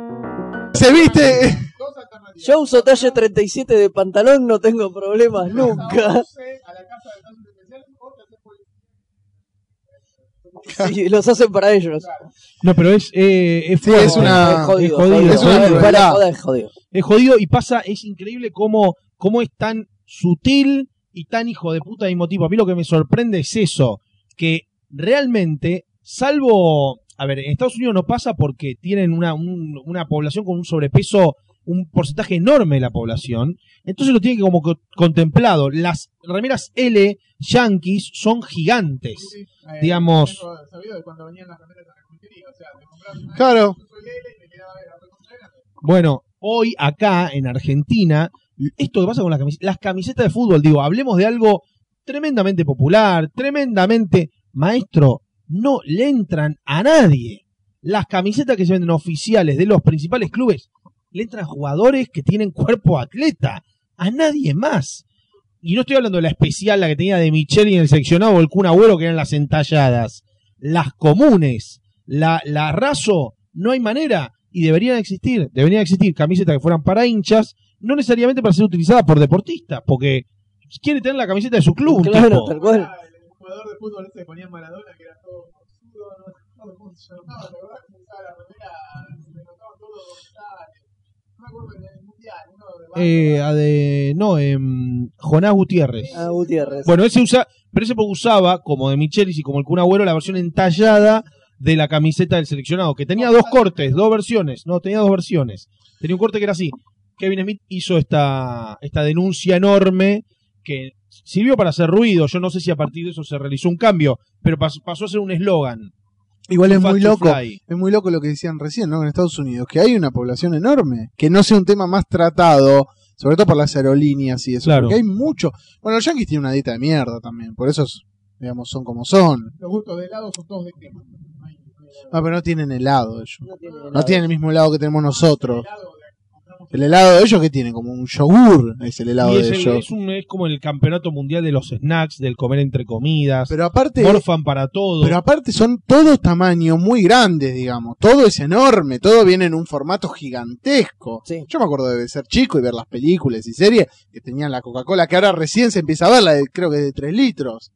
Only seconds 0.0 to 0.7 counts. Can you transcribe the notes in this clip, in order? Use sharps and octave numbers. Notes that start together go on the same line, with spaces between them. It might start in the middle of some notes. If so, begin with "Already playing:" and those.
Already playing: A#3
B2
B1
F#3
A#3 F#6